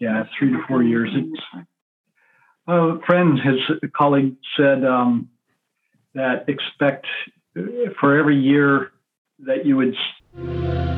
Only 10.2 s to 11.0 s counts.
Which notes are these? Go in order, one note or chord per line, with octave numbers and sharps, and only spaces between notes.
E2 C3 E3 F4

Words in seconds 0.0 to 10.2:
Yeah, three to four years. It's, a friend, his colleague said um, that expect for every year that you would